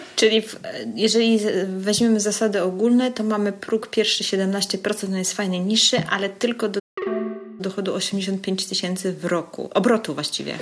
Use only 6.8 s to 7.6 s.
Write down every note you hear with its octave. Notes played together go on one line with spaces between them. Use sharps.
A3 F#4 G4